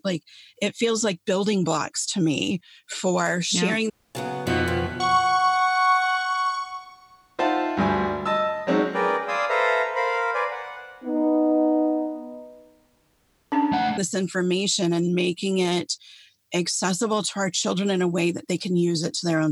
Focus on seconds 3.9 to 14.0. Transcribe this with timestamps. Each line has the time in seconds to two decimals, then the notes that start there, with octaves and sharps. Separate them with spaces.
4.15 C#3 F#3 B3
4.47 F2 B2 F3 B3 D#4 F#4
4.68 F3
5.00 F#5 C#6
7.39 D#4 F4 C5 E5 F#5 A5
7.77 D2 G2 G3 G#5
8.25 D#5 A5 D#6 E6
8.67 F#3 G#3 C4 C#4 D#4
8.94 G#4 A#4 B4 D5 G5
9.28 D5 F5 G#5 C6 D#6 E6
9.49 A4 B4 C5 E5 F5 A#5
9.96 A#4 C5 F5 B5
10.34 B4 C5 D5 G#5
10.51 F#5
11.04 B3 D#4
13.52 C#4 D4 A5
13.72 A3 F#5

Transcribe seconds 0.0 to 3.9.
Like it feels like building blocks to me for sharing yeah.